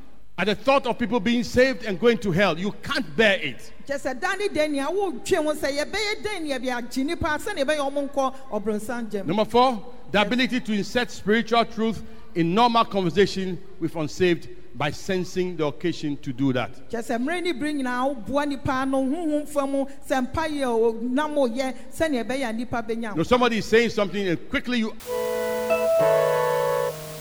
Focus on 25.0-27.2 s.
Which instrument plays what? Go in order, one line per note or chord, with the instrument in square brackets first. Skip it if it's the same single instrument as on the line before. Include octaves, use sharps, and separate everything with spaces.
[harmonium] A3 B4
[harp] E5
[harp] D#3 [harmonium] A4 B4 C#5